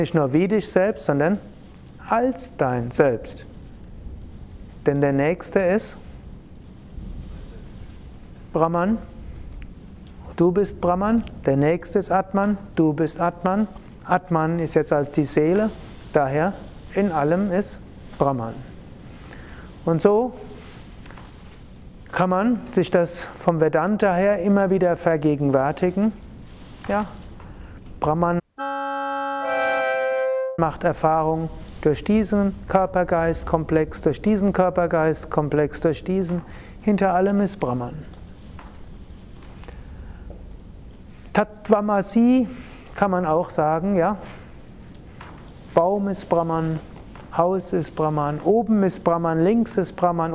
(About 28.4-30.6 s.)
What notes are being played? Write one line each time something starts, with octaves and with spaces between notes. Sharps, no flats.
C#4 E6 G6
C5 E5 G5